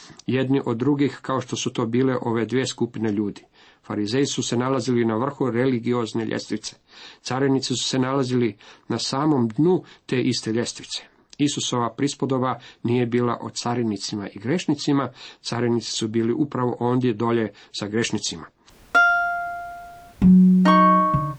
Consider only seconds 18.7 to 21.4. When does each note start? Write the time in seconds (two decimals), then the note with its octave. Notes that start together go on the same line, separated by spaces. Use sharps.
18.95 F5
20.22 F#3
20.65 D#4 C#6
21.14 D3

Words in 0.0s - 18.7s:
jedni od drugih kao što su to bile ove dvije skupine ljudi. Farizeji su se nalazili na vrhu religiozne ljestvice. Carinici su se nalazili na samom dnu te iste ljestvice. Isusova prispodoba nije bila o carinicima i grešnicima, carinici su bili upravo ondje dolje sa grešnicima.